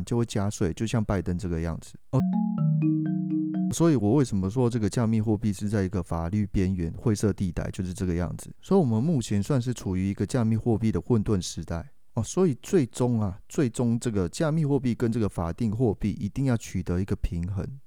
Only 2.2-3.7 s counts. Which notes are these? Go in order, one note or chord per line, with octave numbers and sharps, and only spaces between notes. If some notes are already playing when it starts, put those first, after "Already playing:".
Already playing: F#3
A3
D#3
D#4
F#3
D#4
F#3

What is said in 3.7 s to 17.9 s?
所以我为什么说这个加密货币是在一个法律边缘灰色地带，就是这个样子。所以，我们目前算是处于一个加密货币的混沌时代。哦，所以最终啊，最终这个加密货币跟这个法定货币一定要取得一个平衡。